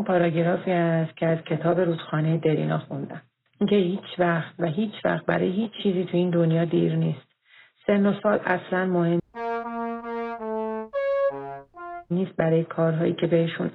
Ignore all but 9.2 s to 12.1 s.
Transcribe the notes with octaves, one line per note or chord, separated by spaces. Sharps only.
A#3
A#3
A#3
A3
C#5
C#3
F4